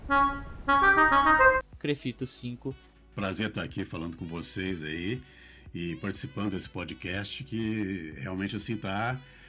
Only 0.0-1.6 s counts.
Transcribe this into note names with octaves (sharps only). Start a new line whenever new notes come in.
C#4
C#4
G4
D#4
C#4
D#4
C5